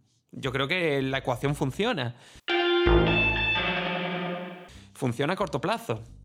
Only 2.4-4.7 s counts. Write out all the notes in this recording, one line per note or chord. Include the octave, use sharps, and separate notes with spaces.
F4 G5
A1
A5
A5
F3 F#3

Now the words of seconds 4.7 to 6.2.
Funciona a corto plazo.